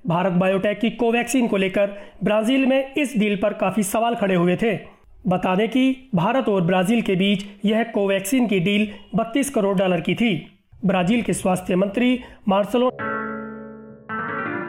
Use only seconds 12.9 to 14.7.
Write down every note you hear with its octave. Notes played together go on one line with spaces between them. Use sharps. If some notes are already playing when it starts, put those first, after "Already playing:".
Already playing: C#2
A3 C#4
A3
A#3
A3 C#4
G4
D4 F4
G3